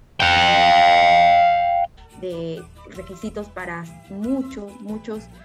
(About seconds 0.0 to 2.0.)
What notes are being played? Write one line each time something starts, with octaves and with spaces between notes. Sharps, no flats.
F5 G5